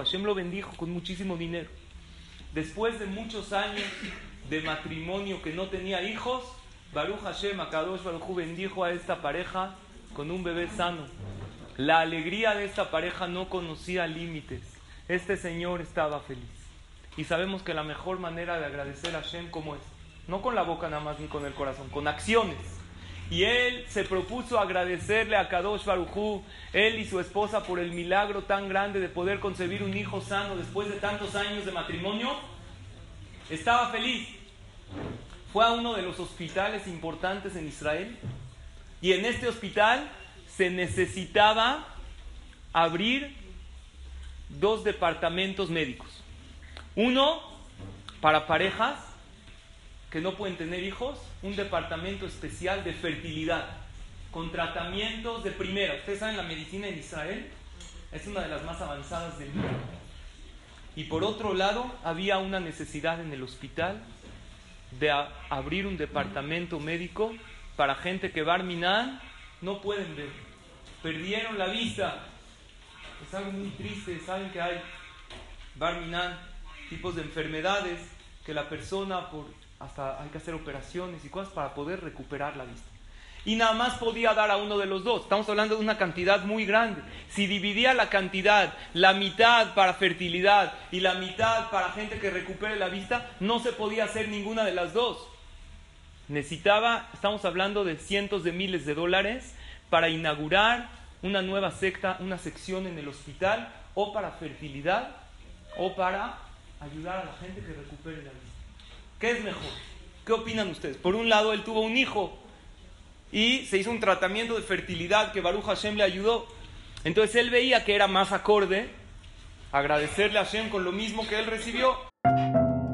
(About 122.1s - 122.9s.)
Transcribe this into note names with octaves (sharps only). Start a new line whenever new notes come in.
C3 F5
E2 E5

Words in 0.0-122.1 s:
Hashem lo bendijo con muchísimo dinero. Después de muchos años de matrimonio que no tenía hijos, Baruch Hashem, Akadosh Baruch bendijo a esta pareja con un bebé sano. La alegría de esta pareja no conocía límites. Este señor estaba feliz. Y sabemos que la mejor manera de agradecer a Hashem, ¿cómo es? No con la boca nada más ni con el corazón, con acciones. Y él se propuso agradecerle a Kadosh Barujú, él y su esposa, por el milagro tan grande de poder concebir un hijo sano después de tantos años de matrimonio. Estaba feliz. Fue a uno de los hospitales importantes en Israel. Y en este hospital se necesitaba abrir dos departamentos médicos. Uno para parejas que no pueden tener hijos, un departamento especial de fertilidad, con tratamientos de primera. Ustedes saben, la medicina en Israel es una de las más avanzadas del mundo. Y por otro lado, había una necesidad en el hospital de abrir un departamento médico para gente que Barminan no pueden ver. Perdieron la vista. Es algo muy triste. Saben que hay Barminan tipos de enfermedades que la persona por hasta hay que hacer operaciones y cosas para poder recuperar la vista. Y nada más podía dar a uno de los dos. Estamos hablando de una cantidad muy grande. Si dividía la cantidad, la mitad para fertilidad y la mitad para gente que recupere la vista, no se podía hacer ninguna de las dos. Necesitaba, estamos hablando de cientos de miles de dólares para inaugurar una nueva secta, una sección en el hospital, o para fertilidad, o para ayudar a la gente que recupere la vista. ¿Qué es mejor? ¿Qué opinan ustedes? Por un lado, él tuvo un hijo y se hizo un tratamiento de fertilidad que Baruch Hashem le ayudó. Entonces él veía que era más acorde agradecerle a Hashem con lo mismo que él recibió.